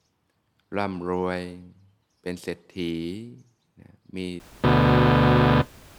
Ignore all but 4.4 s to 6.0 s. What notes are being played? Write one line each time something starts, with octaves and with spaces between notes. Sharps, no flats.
D2 B2